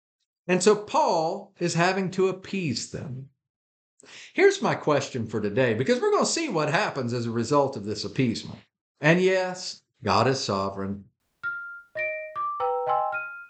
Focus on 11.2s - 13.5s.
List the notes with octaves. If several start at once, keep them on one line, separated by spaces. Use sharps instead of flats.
F6
D#5 A#6 D7
D6
B4 G5 A#5 E6
D#5 G5 G#5 C6 E6
F6 D#7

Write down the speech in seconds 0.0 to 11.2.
And so Paul is having to appease them. Here's my question for today, because we're going to see what happens as a result of this appeasement. And yes, God is sovereign.